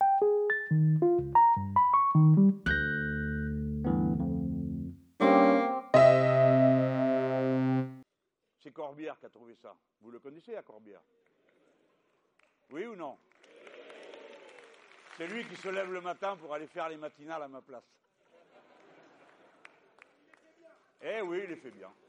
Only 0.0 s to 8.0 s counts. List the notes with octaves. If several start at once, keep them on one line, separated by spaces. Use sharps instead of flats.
G5
G#4
A6
D#3
F4
C#2
A#5
G2
B5
C#6
D#3
G3
D2 F#6 G6 A#6
G2 E3 B3
F2
G2 A#3 C4 C#4 G4
C3 D#5 E5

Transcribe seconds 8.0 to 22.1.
C'est Corbière qui a trouvé ça. Vous le connaissez à Corbière? Oui ou non? C'est lui qui se lève le matin pour aller faire les matinales à ma place. Eh oui, il les fait bien.